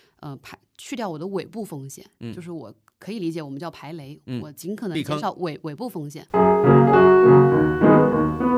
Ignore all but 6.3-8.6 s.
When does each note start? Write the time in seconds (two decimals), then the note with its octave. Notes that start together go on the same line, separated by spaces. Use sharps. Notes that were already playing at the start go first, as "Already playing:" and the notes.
6.34 F#2 G#4
6.64 C#3 F#3 A#3
6.87 G#4
6.93 F#2 F#4
7.23 C#3 F#3 A#3
7.52 D#2
7.81 D#3 G#3 B3
8.11 D#2
8.40 B3